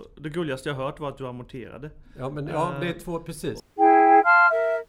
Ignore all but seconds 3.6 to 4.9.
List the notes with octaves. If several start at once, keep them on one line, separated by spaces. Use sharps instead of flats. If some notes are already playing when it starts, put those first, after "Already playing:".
E4 G#4 G5
F5 A5 C6 F6
A#4 E5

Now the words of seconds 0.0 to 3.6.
Det gulligaste jag har hört var att du amorterade. Ja, men, ja Eh, det är två precis.